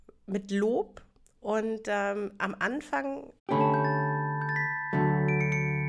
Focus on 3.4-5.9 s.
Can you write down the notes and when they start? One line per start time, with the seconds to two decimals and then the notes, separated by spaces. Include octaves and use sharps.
3.49 D3 A3 C#4 G4 B5
3.61 A5
3.74 G6
3.85 A6
4.41 G6
4.49 A6
4.56 B6
4.93 D2 D3 F#3 A3
5.28 D7
5.41 C#7
5.52 C#7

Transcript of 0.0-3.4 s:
mit Lob und ähm, am Anfang